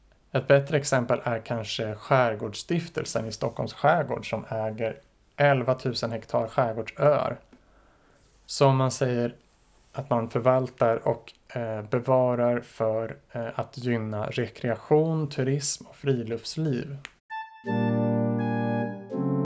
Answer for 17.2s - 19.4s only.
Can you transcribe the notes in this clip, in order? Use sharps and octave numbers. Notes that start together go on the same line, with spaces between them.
A5
A#2 G3 A#3 D4 A5
G#5
C#3 F#3 A3 C4